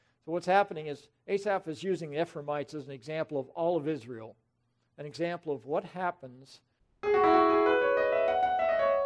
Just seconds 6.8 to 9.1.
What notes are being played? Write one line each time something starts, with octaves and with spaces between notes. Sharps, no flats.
G#4
F#4
E4
F#4
G#4
B4
C#5
D#5
E5
F#5
F#5
E5
D#5
C#5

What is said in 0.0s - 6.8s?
So, what's happening is Asaph is using the Ephraimites as an example of all of Israel, an example of what happens